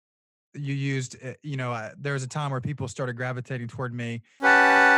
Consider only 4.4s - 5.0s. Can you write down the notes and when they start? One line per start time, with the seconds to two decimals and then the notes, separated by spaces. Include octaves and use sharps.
4.41 C#4 G4 B4 F#5 A5